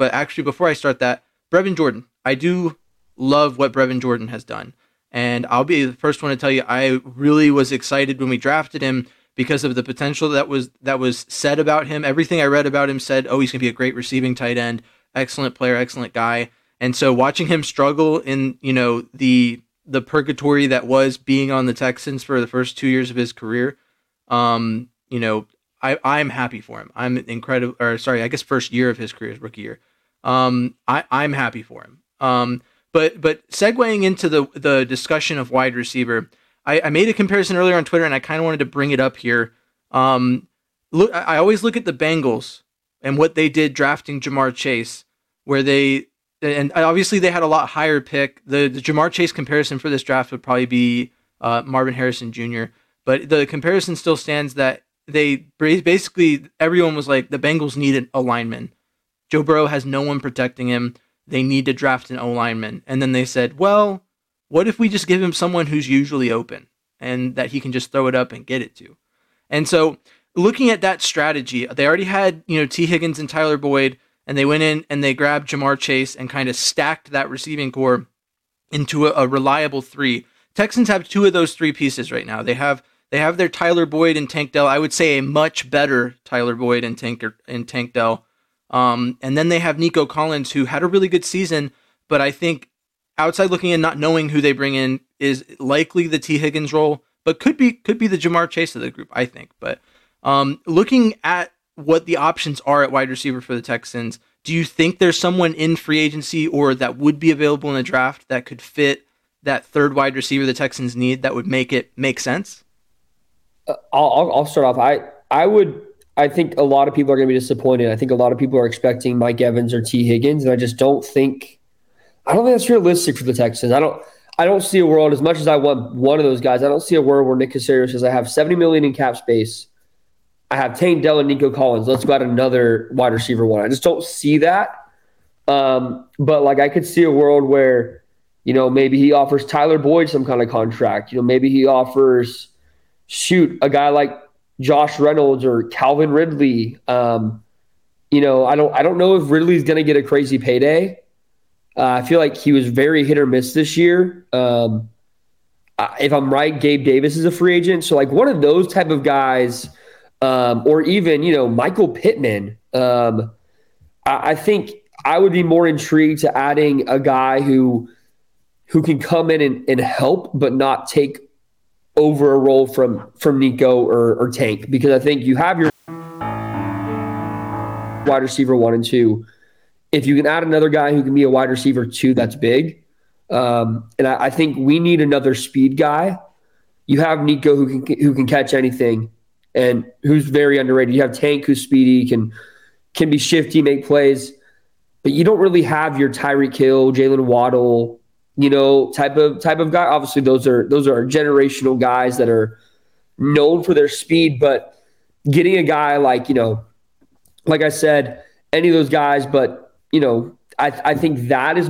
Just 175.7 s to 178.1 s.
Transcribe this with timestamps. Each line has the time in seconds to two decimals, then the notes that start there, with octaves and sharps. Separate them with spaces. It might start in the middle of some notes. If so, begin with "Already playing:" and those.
175.88 E3
176.21 A1
176.54 G2
176.87 A3
177.19 E3
177.53 A1